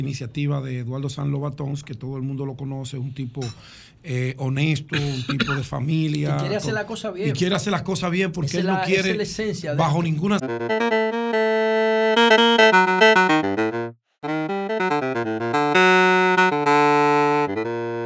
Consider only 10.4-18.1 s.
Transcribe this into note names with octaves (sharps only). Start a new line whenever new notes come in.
C3
A#2
A#2
A3
A#3
A3
A#3
A3
A#3
A3
A#3
A3
F#3
F#3
A3
F#3
D#3
G2
A2
A#2
D3
D#3
G3
A3
F#3
D3
C3
A#2
A2
A#2
D3
F#3
F#3
D3
D3
G2
A2
A#2